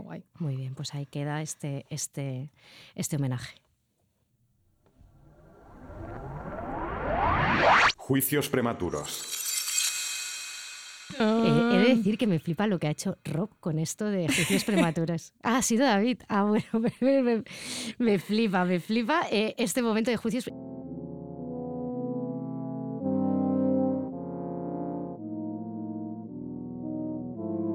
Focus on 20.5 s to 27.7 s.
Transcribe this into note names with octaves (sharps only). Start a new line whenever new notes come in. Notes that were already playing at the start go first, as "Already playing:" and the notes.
Already playing: E2 B2 F#3 A3 C4
E2 C#3 F3
B3
C3 E3 A3
G2 D#3 G3 C4
F2 C#3 F3 A#3
D4
A2 F3 A#3 D#4
D#4
E2 B2 F#3 D4
D#4
G#2 F3 A3 E4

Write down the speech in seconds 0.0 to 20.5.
guay. Muy bien, pues ahí queda este, este, este homenaje. Juicios prematuros. Eh, he de decir que me flipa lo que ha hecho Rob con esto de juicios prematuros. Ah, ha sido David. Ah, bueno, me, me- me- me flipa, me flipa eh, este momento de juicios.